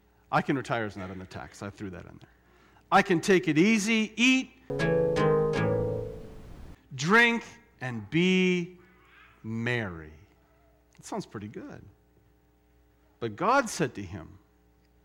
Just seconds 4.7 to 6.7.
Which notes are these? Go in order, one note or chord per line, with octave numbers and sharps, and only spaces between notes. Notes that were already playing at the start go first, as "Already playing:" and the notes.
Already playing: C#3 B3
E3 A3 C#4 E4
D#3 G#3 C4
A2 E3 G3 A#3 C#4